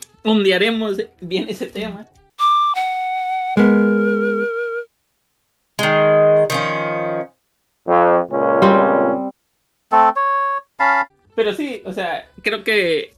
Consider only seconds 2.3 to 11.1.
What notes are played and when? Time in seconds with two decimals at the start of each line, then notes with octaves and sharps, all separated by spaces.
2.39 D6
2.75 F#5
3.57 G#3 B3 A#4
5.79 D#3 G#3
6.50 D#3 F3 C#4
7.87 F2
8.30 C#2 A#2 C#4
8.62 G3 C4
9.92 A3 C4 A4
10.16 C#5
10.80 C#4 F5 A5 B5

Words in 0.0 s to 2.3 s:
hundiaremos bien ese tema.